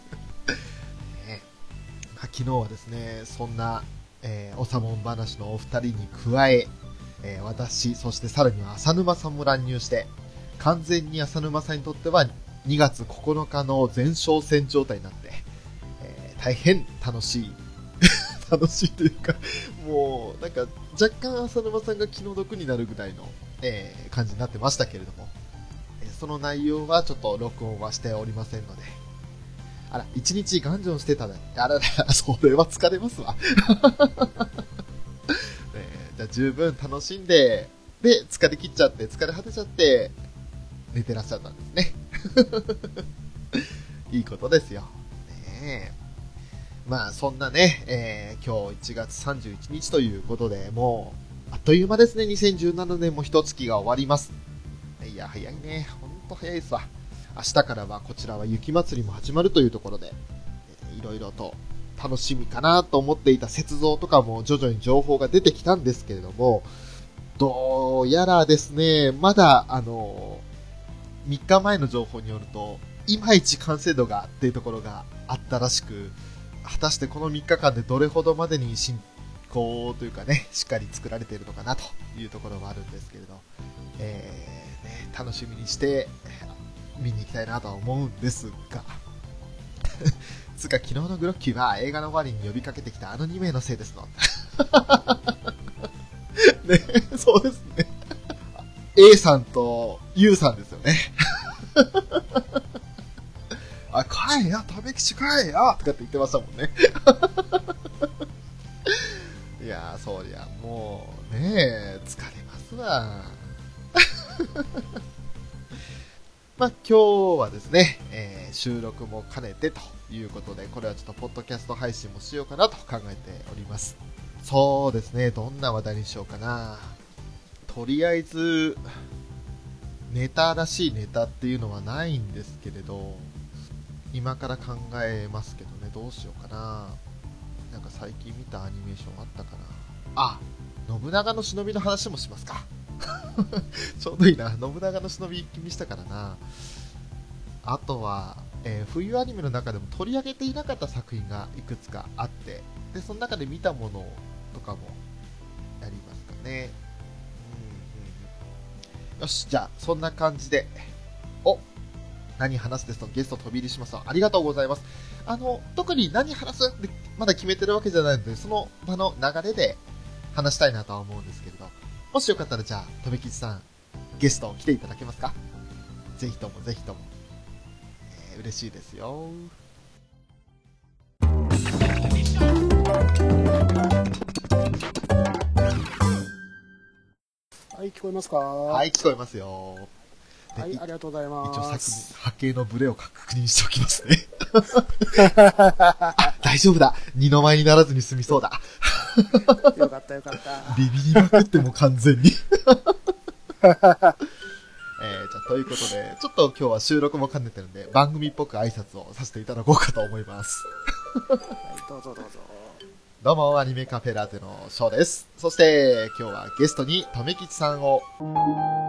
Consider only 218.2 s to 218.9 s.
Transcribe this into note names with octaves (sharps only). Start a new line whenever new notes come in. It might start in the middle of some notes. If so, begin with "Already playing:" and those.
Already playing: D#3 D#4
G#5
D#4
G5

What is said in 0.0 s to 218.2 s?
ねまあ、昨日はですね、そんな、えーおさもん話のお二人に加え、えー私、そしてさらには浅沼さんも乱入して、完全に浅沼さんにとっては 2月9日の前哨戦状態になって、えー大変楽しい、楽しいというか、もう、なんか、若干浅沼さんが気の毒になるぐらいの、えー感じになってましたけれども、えーその内容はちょっと録音はしておりませんので、あら、一日ガンジョンしてたね。あらら、それは疲れますわ。えーじゃあ十分楽しんで、で、疲れ切っちゃって、疲れ果てちゃって、寝てらっしゃったんですね。いいことですよ。ねえ。まあ、そんなね、えー今日1月31日ということで、もう、あっという間ですね、2017年も一月が終わります。いや、早いね。ほんと早いですわ。明日からはこちらは雪祭りも始まるというところで、いろいろと楽しみかなと思っていた雪像とかも徐々に情報が出てきたんですけれども、どうやらですね、まだ、あの、3日前の情報によると、いまいち完成度がっていうところがあったらしく、果たしてこの3日間でどれほどまでに進 行というかね、しっかり作られているのかなというところはあるんですけれど、えーね、楽しみにして、見に行きたいなとは思うんですが、つか昨日のグロッキーは映画の終わりに呼びかけてきたあの2名のせいですの。ね、そうですね。A さんと U さんですよね。あ、帰えよ、食べ吉帰えよとかって言ってましたもんね。いやー、そりゃもうね疲れますわ。まあ、今日はですね、えー収録も兼ねてということで、これはちょっとポッドキャスト配信もしようかなと考えております。そうですね、どんな話題にしようかな。とりあえず、ネタらしいネタっていうのはないんですけれど、今から考えますけどね、どうしようかな。なんか最近見たアニメーションあったかな。あ、信長の忍びの話もしますか。ちょうどいいな。信長の忍び気見したからな。あとは、えー冬アニメの中でも取り上げていなかった作品がいくつかあって、で、その中で見たものとかもやりますかね。うんうん、よし、じゃあ、そんな感じで、お何話すですとゲスト飛び入りしますありがとうございます。あの、特に何話すってまだ決めてるわけじゃないので、その場の流れで話したいなとは思うんですけれど、もしよかったらじゃあ、とめきちさん、ゲスト来ていただけますか？ぜひともぜひとも。えー、嬉しいですよ。はい、聞こえますか？は、はい聞こえますよ。ではい、いありがとうございます。一応先に波形のブレを確認しておきますね。あ、 大丈夫だ。二の舞にならずに済みそうだ。よかったよかった。ビビりまくっても完全に。えー、じゃあ、ということで、ちょっと今日は収録も兼ねてるんで、番組っぽく挨拶をさせていただこうかと思います。はい、どうぞどうぞ。どうも、アニメカフェラテのショーです。そして、今日はゲストに、とめきちさんを